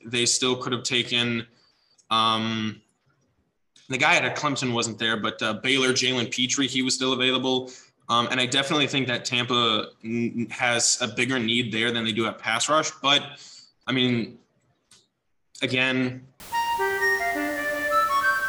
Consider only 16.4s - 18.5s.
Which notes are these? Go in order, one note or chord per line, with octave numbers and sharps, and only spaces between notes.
A#5
G4
A#6
F5
D4
D5
D5
E6
C#6
G6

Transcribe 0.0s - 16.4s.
They still could have taken um, the guy at Clemson wasn't there, but uh, Baylor, Jalen Pitre, he was still available. Um, and I definitely think that Tampa has a bigger need there than they do at pass rush. But I mean, again,